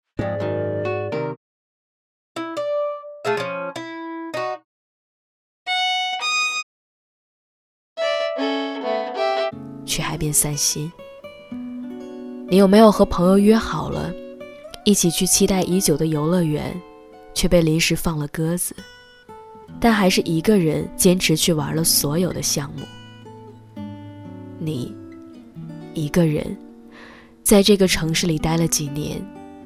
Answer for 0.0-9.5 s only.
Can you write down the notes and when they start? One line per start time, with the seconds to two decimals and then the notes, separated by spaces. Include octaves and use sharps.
0.19 F2 G#2 G#3 D5
0.40 F#2 D#3
0.85 F#4
1.12 C3 D#3 A#4
2.36 E4
2.57 D5
3.25 A3 F4 G#4 E5
3.37 F3 C#4
3.76 E4
4.34 D#4 F#4
5.67 F#5
6.21 D#6
7.97 D5 E5
8.36 C#4 A4
8.83 A3 B3
9.14 G4 E5